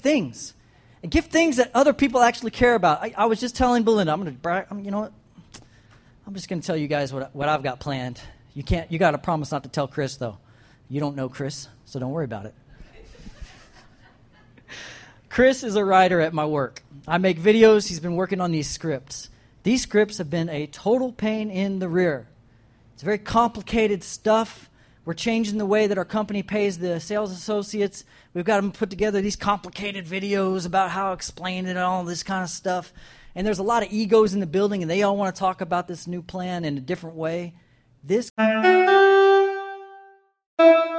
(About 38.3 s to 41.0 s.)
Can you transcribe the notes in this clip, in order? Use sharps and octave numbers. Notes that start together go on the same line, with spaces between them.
A3
F#4
G4
E4